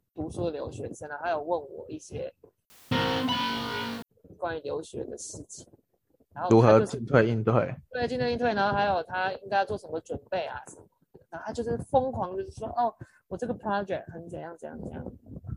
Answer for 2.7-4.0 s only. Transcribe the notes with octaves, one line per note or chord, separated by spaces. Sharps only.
C4 A#4
A#3 B5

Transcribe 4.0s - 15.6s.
关于留学的事情，然后、就是、如何进退应对？对，进退应对，然后还有他应该要做什么准备啊什么的，然后他就是疯狂就是说，哦，我这个 project 很怎样怎样怎样，